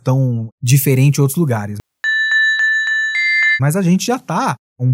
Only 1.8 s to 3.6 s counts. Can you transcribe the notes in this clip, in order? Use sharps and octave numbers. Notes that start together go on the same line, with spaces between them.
A6
A6
A6
A6
C7
A6